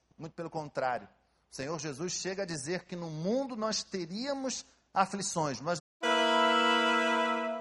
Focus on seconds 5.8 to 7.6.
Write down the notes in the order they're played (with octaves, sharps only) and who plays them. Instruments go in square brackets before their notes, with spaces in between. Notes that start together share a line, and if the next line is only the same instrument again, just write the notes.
[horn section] A#3 E4 B4 E5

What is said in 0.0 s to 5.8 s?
Muito pelo contrário. O Senhor Jesus chega a dizer que no mundo nós teríamos aflições, mas